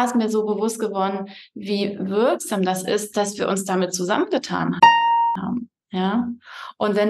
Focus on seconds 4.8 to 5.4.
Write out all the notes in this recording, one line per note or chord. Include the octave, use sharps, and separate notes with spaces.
A#5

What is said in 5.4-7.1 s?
haben. Ja. Und wenn